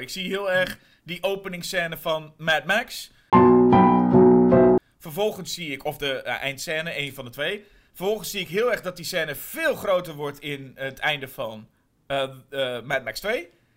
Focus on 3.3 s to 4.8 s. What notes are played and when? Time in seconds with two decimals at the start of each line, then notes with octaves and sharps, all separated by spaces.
3.33 B1 B2 F#3 A5 C6
3.72 B1 B2 F#3 G5 B5
4.12 B1 B2 F#3
4.52 B1 B2 F#3 C5 E5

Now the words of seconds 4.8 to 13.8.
Vervolgens zie ik, of de uh, eindscène, een van de twee. Vervolgens zie ik heel erg dat die scène veel groter wordt in het einde van uh, uh, Mad Max 2.